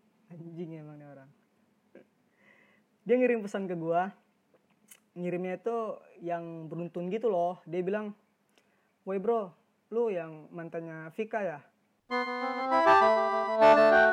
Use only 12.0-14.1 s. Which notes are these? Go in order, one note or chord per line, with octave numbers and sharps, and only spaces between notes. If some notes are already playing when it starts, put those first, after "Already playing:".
B3 C6
B3
C4
C4
E4 B5
G4 A5
A3 B5
G4
A3
A3
D4 A5
A3 A5
F#4 G5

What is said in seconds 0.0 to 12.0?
anjing emang nih orang. Dia ngirim pesan ke gue ngirimnya itu yang beruntun gitu loh. Dia bilang woi bro lu yang mantannya Vika ya?